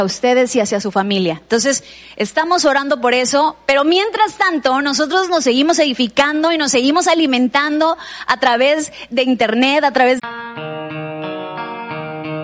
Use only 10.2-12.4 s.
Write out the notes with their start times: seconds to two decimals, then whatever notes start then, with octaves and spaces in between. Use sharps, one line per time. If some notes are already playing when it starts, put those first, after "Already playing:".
10.23 A#3
10.57 D#3
10.90 D#3
11.24 F#3
11.57 A#3
11.91 D#3
12.25 D#3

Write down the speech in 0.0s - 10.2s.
ustedes y hacia su familia. Entonces, estamos orando por eso, pero mientras tanto, nosotros nos seguimos edificando y nos seguimos alimentando a través de internet, a través